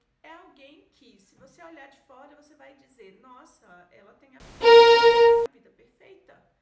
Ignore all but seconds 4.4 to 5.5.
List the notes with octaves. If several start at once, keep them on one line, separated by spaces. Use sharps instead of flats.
A#4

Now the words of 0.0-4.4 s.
É alguém que, se você olhar de fora, você vai dizer: nossa, ela tem a